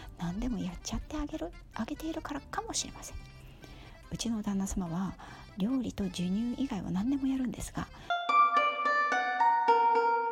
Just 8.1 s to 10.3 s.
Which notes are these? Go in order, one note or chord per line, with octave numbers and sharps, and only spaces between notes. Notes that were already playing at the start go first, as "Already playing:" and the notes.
Already playing: F5
D6
D5
D5
F#5
A#5
A#4
A#4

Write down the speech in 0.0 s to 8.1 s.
何でもやっちゃってあげるあげているからかもしれません。うちの旦那様は料理と授乳以外は何でもやるんですが